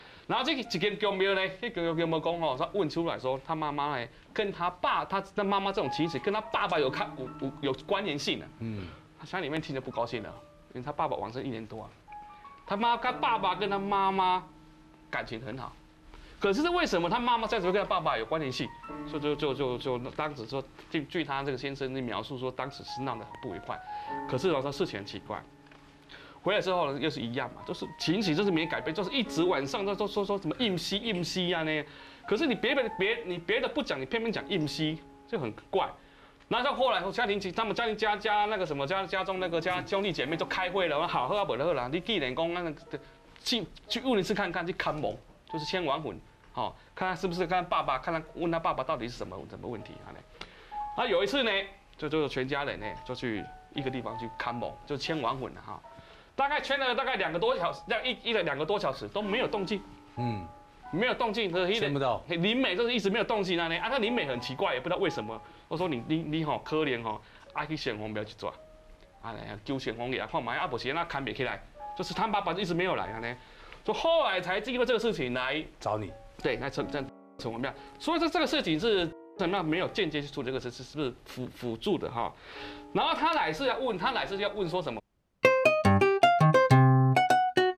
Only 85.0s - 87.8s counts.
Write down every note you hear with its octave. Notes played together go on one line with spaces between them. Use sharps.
C5
D#5
G2
G4
F5
D#3
C5
C3
F#5
F#5
F#4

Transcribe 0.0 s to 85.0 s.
然后这个几间公庙呢，这个公庙公哦，他问出来说他妈妈呢跟他爸他的妈妈这种情史跟他爸爸有看有有有关联性的。嗯，他家里面听着不高兴了，因为他爸爸往生一年多啊，他妈他爸爸跟他妈妈感情很好。可是为什么他妈妈这样子会跟他爸爸有关联性？所以就就就就当时说，据据他这个先生的描述说，当时是闹得很不愉快。可是说事情很奇怪，回来之后呢又是一样嘛，就是情形就是没改变，就是一直晚上都都说说什么硬吸硬吸呀呢。可是你别别别你别的不讲，你偏偏讲硬吸，就很怪。然后到后来家庭他们家庭家家那个什么家家中那个家兄弟姐妹都开会了，好喝啊不喝了，你既然讲那个去去问一次看看去看蒙。就是先亡魂，好，看看是不是看爸爸，看他问他爸爸到底是什么什么问题啊？呢，啊有一次呢，就就全家人呢就去一个地方去看梦，就签亡魂了哈。大概签了大概两个多小时，要一一个两个多小时都没有动静，嗯，没有动静，签不到。林美就是一直没有动静啊呢，啊那林美很奇怪，也不知道为什么。我说你你你好可怜哦，爱去显红不要去抓，啊来救显红也看嘛，啊不行那看不起来，就是他爸爸一直没有来啊呢。就后来才因为这个事情来找你，对，来成成成王庙。所以说这个事情是什么？没有间接去处理这个事，是是不是辅辅助的哈？然后他乃是要问他乃是要问说什么？